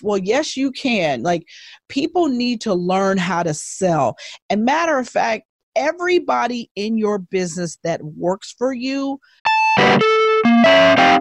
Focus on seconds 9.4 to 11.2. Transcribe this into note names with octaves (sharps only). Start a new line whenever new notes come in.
A5
D3 G3 A#3 F#4 G4 B4
A4
A#3
C#4 E5
C4 D#4 G4 F5 G5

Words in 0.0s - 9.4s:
Well, yes, you can. Like, people need to learn how to sell. And matter of fact, everybody in your business that works for you